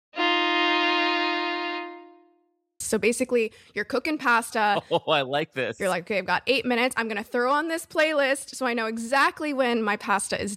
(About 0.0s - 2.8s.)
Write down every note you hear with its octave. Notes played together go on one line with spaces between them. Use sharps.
D#4 F4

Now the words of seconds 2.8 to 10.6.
So basically, you're cooking pasta. Oh, I like this. You're like, okay, I've got eight minutes. I'm going to throw on this playlist so I know exactly when my pasta is